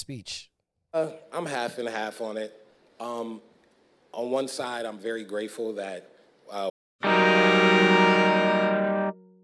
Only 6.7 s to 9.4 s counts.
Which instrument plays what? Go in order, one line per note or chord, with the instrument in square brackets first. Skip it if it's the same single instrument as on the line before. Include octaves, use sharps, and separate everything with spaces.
[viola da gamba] F#3 A#4 [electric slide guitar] G3 D#4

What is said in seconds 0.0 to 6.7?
speech. Uh, I'm half and half on it. Um, on one side, I'm very grateful that uh,